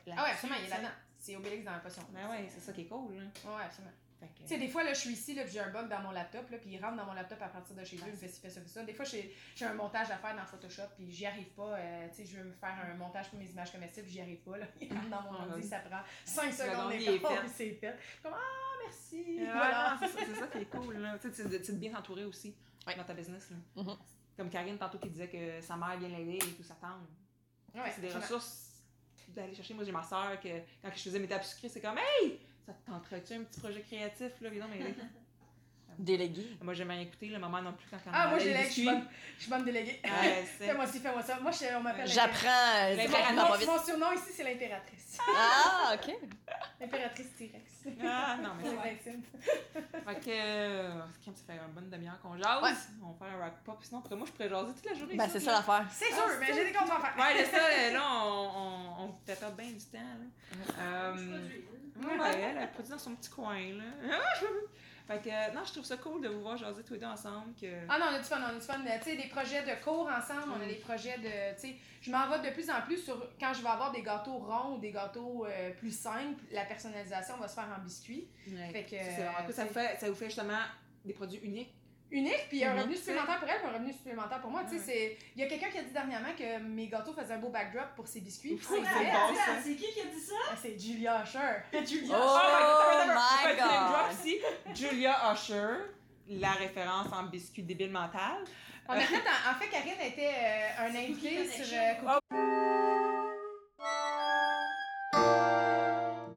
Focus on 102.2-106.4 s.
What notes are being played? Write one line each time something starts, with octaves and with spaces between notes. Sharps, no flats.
C4 G4 G#4 D#5 A5
D4 E5 C#6 B6
G5 G#6
A#2 D4 E4 A#4 F5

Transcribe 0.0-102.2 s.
Ah ouais, absolument, il est là-dedans. C'est Obélix dans la potion. Ben ouais, c'est ça qui est cool. Là. Ouais, absolument. Tu sais, des fois, là, je suis ici, là, puis j'ai un bug dans mon laptop, là, puis il rentre dans mon laptop à partir de chez lui, il me fait ci, fait ça, fait ça. Des fois, j'ai un montage à faire dans Photoshop, puis j'y arrive pas. euh, tu sais, je veux me faire un montage pour mes images comestibles, j'y arrive pas, là. Il rentre dans mon Ah, ordi, ça prend 5 Le secondes puis c'est fait. Comme, ah, merci. Voilà. c'est ça- qui est cool. Là. Tu sais, tu- bien entouré aussi Ouais. dans ta business. Là. Mhm. Comme Karine, tantôt, qui disait que sa mère vient l'aider et tout, ça tente. Ouais, c'est des ressources d'aller chercher. Moi, j'ai ma soeur que quand je faisais mes tables sucrées, c'est comme Hey, ça te tenterait-tu un petit projet créatif? Là, viens donc m'aider. Délégué. Moi, j'aime écouter, le maman non plus quand Ah, moi, je suis biscuits. bonne, je suis bonne déléguée. Ouais, c'est- Fais-moi ci, fais-moi ça. Moi, je- on m'appelle J'apprends euh, directement Mon, mon surnom ici, c'est l'impératrice. Ah, OK. L'impératrice T-Rex. Ah, non, mais C'est Maxime. Fait que, euh, ça fait une bonne demi-heure qu'on jase. Ouais. On va faire un rock pop. Sinon, après moi, je pourrais jaser toute la journée. Ben, c'est ça l'affaire. C'est sûr, mais j'ai des comptes à faire. Ouais, là, ça, là, on, on, on fait perdre bien du temps. Là. Euh, ouais, elle, elle produit dans son petit coin. Là. Fait que, non, je trouve ça cool de vous voir jaser tous les deux ensemble. Que... Ah non, on a du fun, on a du fun. Tu sais, des projets de cours ensemble, on a des projets de. Tu sais, je m'en vais de plus en plus sur. Quand je vais avoir des gâteaux ronds ou des gâteaux euh, plus simples, la personnalisation va se faire en biscuits. Ouais. Fait que. C'est vraiment cool. Ça, vous fait, ça vous fait justement des produits uniques. Unique, puis un Mhm. revenu supplémentaire pour elle, puis un revenu supplémentaire pour moi. Tu sais, c'est. Il y a quelqu'un qui a dit dernièrement que mes gâteaux faisaient un beau backdrop pour ses biscuits. C'est qui qui a dit ça? Ah, C'est Julia Usher. Julia Oh, attends, attends, attends. my God. Julia Usher, la référence en biscuit débile mental. On a fait, en, en fait, Karine était euh, un invité sur euh, Cookie Ah